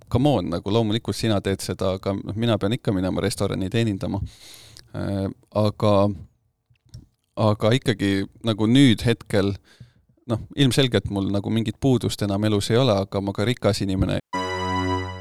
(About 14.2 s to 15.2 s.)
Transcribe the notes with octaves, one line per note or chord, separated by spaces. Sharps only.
F#2 B5